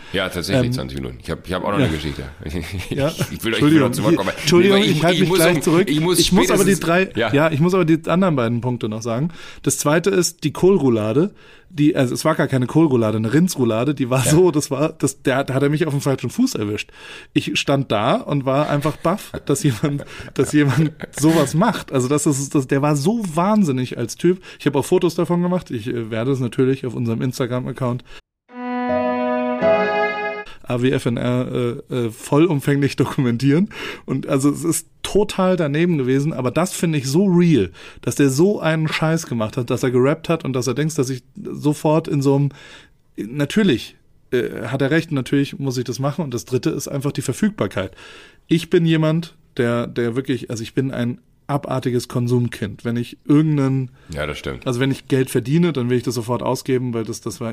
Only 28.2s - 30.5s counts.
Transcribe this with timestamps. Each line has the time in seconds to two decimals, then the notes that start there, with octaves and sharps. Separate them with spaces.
28.53 B3
28.89 D#5
29.61 G#4 C#5 E5 F#5